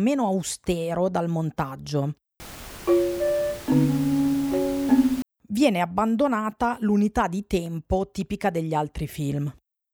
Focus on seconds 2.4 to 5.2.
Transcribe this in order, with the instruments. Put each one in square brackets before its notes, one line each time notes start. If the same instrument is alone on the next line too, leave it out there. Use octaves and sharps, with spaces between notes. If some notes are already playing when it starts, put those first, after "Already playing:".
[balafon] F4 C#5
[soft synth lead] D5
[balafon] D3 B3 C4 [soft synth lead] D#4
[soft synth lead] C#4
[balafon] F#4 C#5
B3 C4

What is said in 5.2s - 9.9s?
Viene abbandonata l'unità di tempo tipica degli altri film.